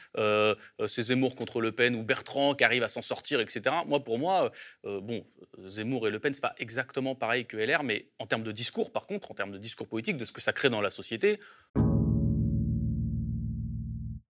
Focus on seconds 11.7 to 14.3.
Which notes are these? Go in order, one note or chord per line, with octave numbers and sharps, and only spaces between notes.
A#1 D#2 A2 C#3